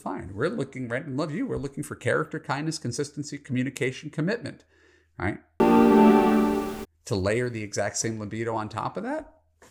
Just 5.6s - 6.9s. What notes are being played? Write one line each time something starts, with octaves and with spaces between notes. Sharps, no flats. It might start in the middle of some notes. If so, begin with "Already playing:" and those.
Already playing: F3 A#3 D4 G4
F#3 A3 D4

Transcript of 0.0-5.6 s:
find. We're looking, right? And love you. We're looking for character, kindness, consistency, communication, commitment. Right?